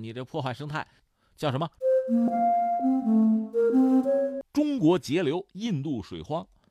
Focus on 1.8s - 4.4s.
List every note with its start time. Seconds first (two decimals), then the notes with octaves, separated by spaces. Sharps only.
1.81 C5
2.09 A#3
2.30 F5
2.82 C4
3.04 A3
3.54 A#4
3.72 C4
4.05 C#5